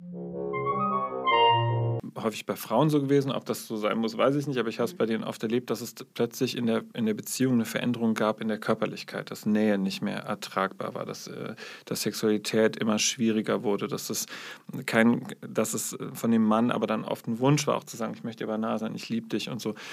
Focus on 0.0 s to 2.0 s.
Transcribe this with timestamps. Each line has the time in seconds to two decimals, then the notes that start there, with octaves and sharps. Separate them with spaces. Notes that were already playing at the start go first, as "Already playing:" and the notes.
Already playing: F3
0.12 C#2
0.32 C#2
0.51 C3 C6
0.64 C#6
0.71 G3
0.77 D#6
0.90 C3 C#6
1.10 C2
1.24 C6
1.30 A#2 A#5
1.49 A#2
1.69 C2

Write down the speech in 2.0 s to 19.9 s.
häufig bei Frauen so gewesen, ob das so sein muss, weiß ich nicht, aber ich habe es bei denen oft erlebt, dass es plötzlich in der, in der Beziehung eine Veränderung gab in der Körperlichkeit, dass Nähe nicht mehr ertragbar war, dass, äh, dass Sexualität immer schwieriger wurde, dass es kein, dass es von dem Mann aber dann oft ein Wunsch war, auch zu sagen, ich möchte aber nah sein, ich liebe dich und so.